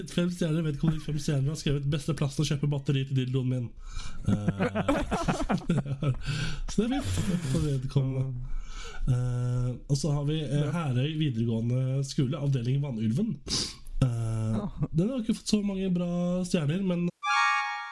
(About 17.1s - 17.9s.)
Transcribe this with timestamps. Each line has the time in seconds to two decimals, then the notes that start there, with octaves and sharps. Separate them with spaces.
17.23 D6
17.26 G#5
17.30 F6
17.33 C#6
17.36 A#5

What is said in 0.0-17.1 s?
gitt fem stjerner, vet ikke om de fem stjerner. Han har skrevet 'beste plassen å kjøpe batteri til dildoen min'. Uh, så det er fint for vedkommende. Uh, og så har vi uh, Herøy videregående skole, avdeling Vannulven. Eh, den har ikke fått så mange bra stjerner, men